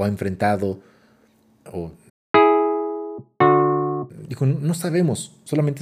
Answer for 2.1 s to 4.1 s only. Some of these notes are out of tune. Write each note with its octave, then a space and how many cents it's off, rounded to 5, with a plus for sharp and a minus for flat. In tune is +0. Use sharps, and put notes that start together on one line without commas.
E4 +0 G#4 +0
D3 +0 F#4 -30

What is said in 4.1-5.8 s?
dijo, no sabemos, solamente